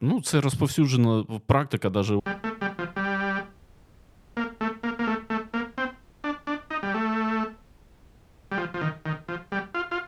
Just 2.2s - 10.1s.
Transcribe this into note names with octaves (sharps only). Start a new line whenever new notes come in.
G3
A3
G3
F3
G3
A#3
A3
A#3
A#3
A3
A3
A#3
C4
D4
D4
D#4
G3
A3
G3
F3
F3
D#3
D#3
F3
G3
F4
F4